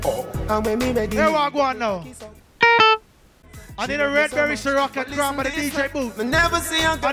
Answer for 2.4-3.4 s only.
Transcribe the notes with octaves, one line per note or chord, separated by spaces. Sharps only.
A#4
A4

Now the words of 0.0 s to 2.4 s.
Oh. And when me ready. Here we go on now.